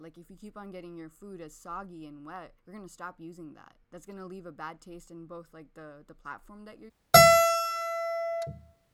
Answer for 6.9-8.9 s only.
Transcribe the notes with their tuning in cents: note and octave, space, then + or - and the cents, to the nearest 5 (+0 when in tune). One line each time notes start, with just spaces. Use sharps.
E5 +30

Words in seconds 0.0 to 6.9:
Like if you keep on getting your food as soggy and wet, you're going to stop using that. That's going to leave a bad taste in both like the the platform that you're